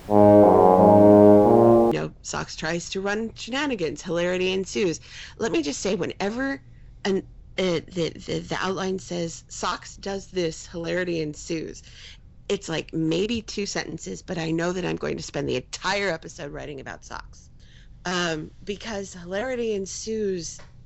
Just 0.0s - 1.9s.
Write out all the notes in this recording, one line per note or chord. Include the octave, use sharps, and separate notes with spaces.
G#2
F#2
G#2
A#2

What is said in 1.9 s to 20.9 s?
know, Socks tries to run shenanigans, hilarity ensues. Let me just say, whenever an uh, the, the the outline says Socks does this, hilarity ensues, it's like maybe two sentences, but I know that I'm going to spend the entire episode writing about Socks, um, because hilarity ensues